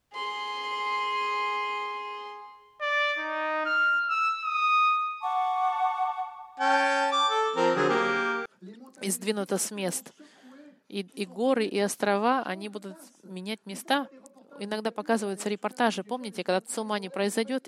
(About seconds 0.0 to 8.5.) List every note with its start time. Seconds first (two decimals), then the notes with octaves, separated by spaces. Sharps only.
0.13 G#4 C6
2.81 D5
3.18 D#4
3.66 F6
4.09 E6
4.44 D#6
5.21 F#5 A5 C#6 D6
6.60 C#4 G5 A5
7.12 D6
7.31 A4
7.56 F3 C4 A#4
7.76 D3 F#3 G#4
7.89 A#3 G4